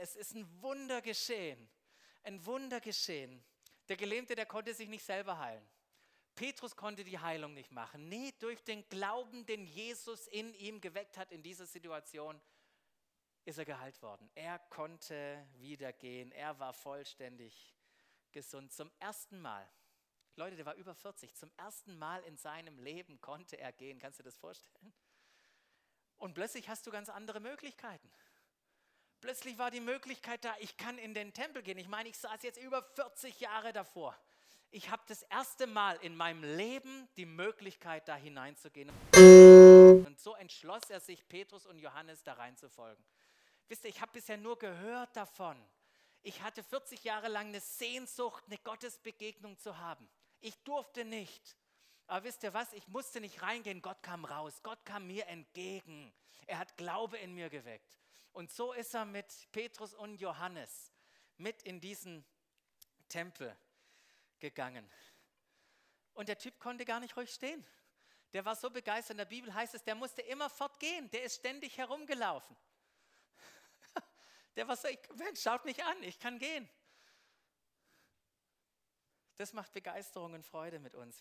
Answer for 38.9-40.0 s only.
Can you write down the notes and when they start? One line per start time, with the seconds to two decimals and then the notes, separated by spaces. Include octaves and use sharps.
39.14 F#3 C5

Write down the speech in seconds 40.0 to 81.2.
Und so entschloss er sich, Petrus und Johannes da reinzufolgen. Wisst ihr, ich habe bisher nur gehört davon. Ich hatte 40 Jahre lang eine Sehnsucht, eine Gottesbegegnung zu haben. Ich durfte nicht. Aber wisst ihr was? Ich musste nicht reingehen. Gott kam raus. Gott kam mir entgegen. Er hat Glaube in mir geweckt. Und so ist er mit Petrus und Johannes mit in diesen Tempel gegangen. Und der Typ konnte gar nicht ruhig stehen. Der war so begeistert. In der Bibel heißt es, der musste immer fortgehen. Der ist ständig herumgelaufen. Der war so, Mensch, schaut mich an, ich kann gehen. Das macht Begeisterung und Freude mit uns.